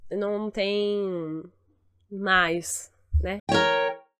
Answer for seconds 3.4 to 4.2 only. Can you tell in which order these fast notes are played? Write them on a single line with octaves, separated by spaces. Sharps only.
G5 C#5 A#4